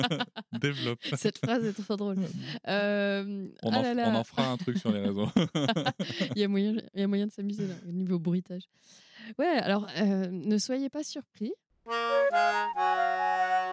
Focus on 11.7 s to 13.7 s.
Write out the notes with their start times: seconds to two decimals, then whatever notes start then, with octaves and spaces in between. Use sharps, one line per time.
11.89 A#3 A#4
12.10 C#5
12.32 G#3 G#4 F5
12.53 A#5
12.74 F#3 F#4 G#5
12.97 F5
13.18 G#5
13.38 F#5